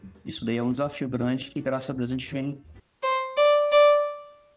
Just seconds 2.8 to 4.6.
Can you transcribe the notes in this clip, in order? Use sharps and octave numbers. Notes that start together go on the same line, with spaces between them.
C5
D5
D5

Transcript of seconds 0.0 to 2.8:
Isso daí é um desafio grande que, graças a Deus, a gente vem,